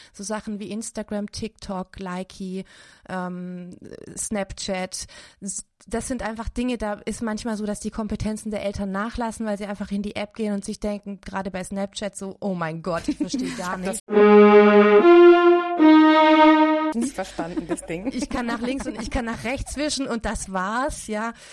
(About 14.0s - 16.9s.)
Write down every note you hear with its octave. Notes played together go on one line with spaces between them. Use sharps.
G#3
F4
D#4